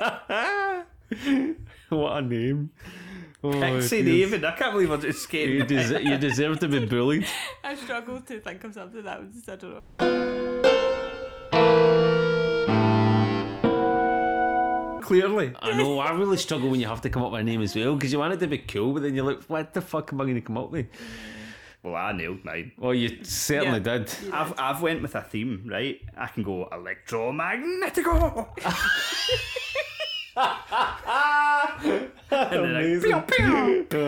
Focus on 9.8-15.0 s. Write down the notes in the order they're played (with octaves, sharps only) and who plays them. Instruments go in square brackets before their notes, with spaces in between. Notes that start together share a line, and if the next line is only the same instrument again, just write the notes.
[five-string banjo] G#3 B3 F4
A4 A#4 C5
[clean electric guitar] E3 [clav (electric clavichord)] A3 A#3 [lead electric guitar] A#4 B5
[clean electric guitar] A2 [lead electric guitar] D4 G4
[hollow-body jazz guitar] A#3 C4 E4 [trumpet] F#5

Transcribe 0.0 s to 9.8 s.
What a name. Oh, Pixie dear. Raven. I can't believe I just You, des- you deserve to be bullied. I struggle to think of something that was, I don't know.